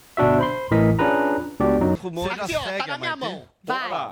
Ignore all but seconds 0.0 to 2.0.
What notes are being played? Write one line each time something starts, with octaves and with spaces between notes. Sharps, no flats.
G1 B2 D4 F#4 E5
C5 B5 C6
A1 A2 E3 A#4 D#5 B6
C#4 D4 F4 G#4 B4 A#5
C#2 B3 D4 F#4 G4 D5
F#2 F#3 D#4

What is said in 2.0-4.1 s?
rumores. Aqui, ó, tá na minha mão. Vai.